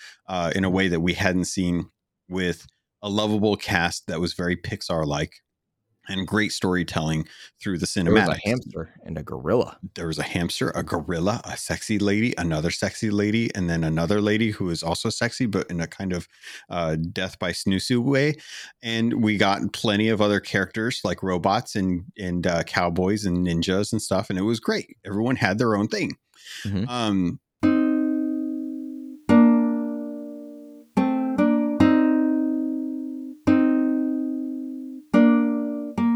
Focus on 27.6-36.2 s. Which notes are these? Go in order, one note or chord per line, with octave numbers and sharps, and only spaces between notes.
C4 D#4
A#3 D4
A3 C4
A#3 D4
C4 D#4
C4 D#4
A#3 D4
A#3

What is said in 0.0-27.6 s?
uh, in a way that we hadn't seen with a lovable cast that was very Pixar like and great storytelling through the cinematic. There was a hamster and a gorilla. There was a hamster, a gorilla, a sexy lady, another sexy lady, and then another lady who is also sexy, but in a kind of uh, death by snu snu way. And we got plenty of other characters like robots and and uh, cowboys and ninjas and stuff, and it was great. Everyone had their own thing. Mm-hmm. Um,